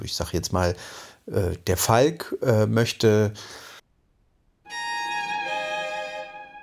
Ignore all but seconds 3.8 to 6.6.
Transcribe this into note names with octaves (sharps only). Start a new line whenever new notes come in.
G#5 A#5
C5 D#5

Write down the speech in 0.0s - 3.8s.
ich sage jetzt mal, äh, der Falk äh, möchte